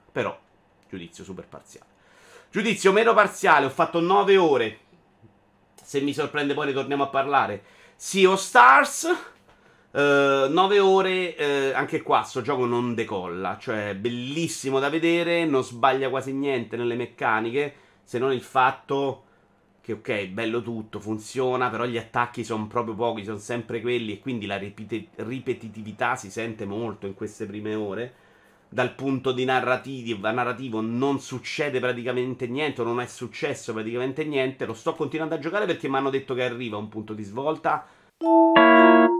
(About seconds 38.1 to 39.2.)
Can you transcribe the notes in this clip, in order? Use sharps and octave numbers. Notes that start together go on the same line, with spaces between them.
E4 E5 A5
A#3 E4 C#5
F4 A#5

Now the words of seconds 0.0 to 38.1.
Però, giudizio super parziale. Giudizio meno parziale, ho fatto 9 ore. Se mi sorprende poi ne torniamo a parlare. Sea Stars. Uh, eh, 9 ore, uh, anche qua sto gioco non decolla, cioè bellissimo da vedere, non sbaglia quasi niente nelle meccaniche, se non il fatto che ok, bello tutto, funziona, però gli attacchi sono proprio pochi, sono sempre quelli e quindi la ripeti- ripetitività si sente molto in queste prime ore dal punto di narrativo, non succede praticamente niente, non è successo praticamente niente. Lo sto continuando a giocare perché mi hanno detto che arriva un punto di svolta